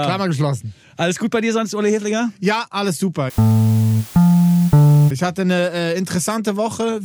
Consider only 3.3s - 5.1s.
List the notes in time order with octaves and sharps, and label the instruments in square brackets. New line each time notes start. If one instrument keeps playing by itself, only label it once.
[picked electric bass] A2
F3
D3